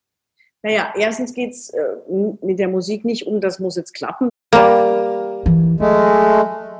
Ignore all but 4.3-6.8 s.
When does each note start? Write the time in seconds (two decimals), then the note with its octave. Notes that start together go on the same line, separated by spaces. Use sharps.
4.53 G3 A#3
5.46 E3
5.80 F#3 G#3 A3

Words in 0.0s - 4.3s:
Naja, erstens geht's äh, mit der Musik nicht um, das muss jetzt klappen.